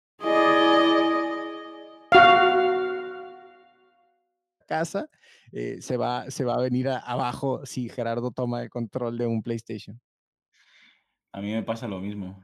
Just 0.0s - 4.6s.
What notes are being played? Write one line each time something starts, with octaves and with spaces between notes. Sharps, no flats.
E4 G#4 D5 D#5
F#4 F5